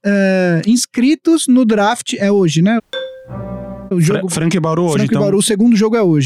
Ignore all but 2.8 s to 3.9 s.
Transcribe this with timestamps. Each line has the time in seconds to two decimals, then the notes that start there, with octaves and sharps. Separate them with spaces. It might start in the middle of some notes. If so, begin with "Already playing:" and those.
2.93 C5
3.28 B1 G3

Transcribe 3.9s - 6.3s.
O jogo Fra Frank Bauru hoje, Franca e então. Bauru, o segundo jogo é hoje.